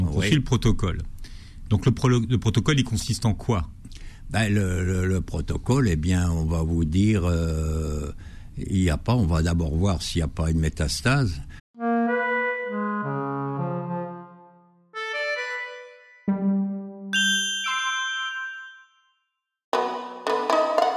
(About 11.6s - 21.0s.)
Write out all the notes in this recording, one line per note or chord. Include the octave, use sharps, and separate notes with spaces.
A#3
B4
G#3
C#3
F3
F3
A4
D5
B4
G3
G6 F7 G7
C6 E6 D7
F#3 B3
D3 B3
D#4 E4
F5 F#5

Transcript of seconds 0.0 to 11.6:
Donc on suit le protocole. Donc le, le, protocole, il consiste en quoi? Ben, le, le, protocole, eh bien, on va vous dire, euh, il n'y a pas. On va d'abord voir s'il n'y a pas une métastase.